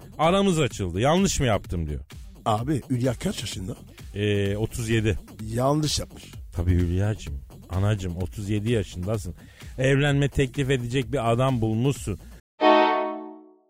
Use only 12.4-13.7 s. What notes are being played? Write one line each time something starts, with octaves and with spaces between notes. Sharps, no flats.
A3 D#4 F#4 A4 D#5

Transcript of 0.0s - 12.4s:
Aramız açıldı. Yanlış mı yaptım diyor. Abi Hülya kaç yaşında? Ee, 37. Yanlış yapmış. Tabii Hülya'cığım. Anacım 37 yaşındasın. Evlenme teklif edecek bir adam bulmuşsun.